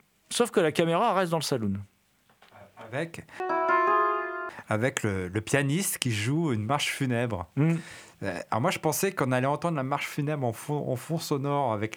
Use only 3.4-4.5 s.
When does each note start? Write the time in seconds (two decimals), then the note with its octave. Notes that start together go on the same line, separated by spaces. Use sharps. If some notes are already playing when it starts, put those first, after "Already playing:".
Already playing: F#4
3.49 E4
3.68 F4
3.87 G#4